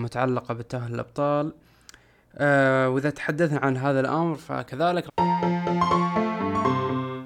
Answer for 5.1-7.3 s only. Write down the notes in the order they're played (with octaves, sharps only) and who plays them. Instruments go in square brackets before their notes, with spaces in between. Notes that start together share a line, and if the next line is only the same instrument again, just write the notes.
[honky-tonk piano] F3 A#5
F3
F3
C6
F3 C#6
A3
G2
C#6
C3 C6
C3